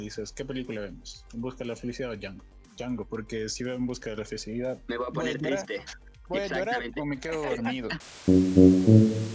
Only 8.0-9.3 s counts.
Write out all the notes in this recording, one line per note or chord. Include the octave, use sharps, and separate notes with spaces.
F#2
F#2
A2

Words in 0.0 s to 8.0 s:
dices, ¿qué película vemos? ¿En busca de la felicidad o Django? Django, porque si veo en busca de la felicidad... Me voy a poner triste. Voy a llorar o me quedo dormido.